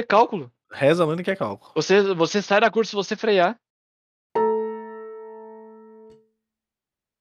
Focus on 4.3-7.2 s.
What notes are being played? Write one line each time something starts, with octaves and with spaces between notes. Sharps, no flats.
A3 A4 A#5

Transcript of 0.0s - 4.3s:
é cálculo. Reza lendo que é cálculo. Você, você sai da curva se você frear.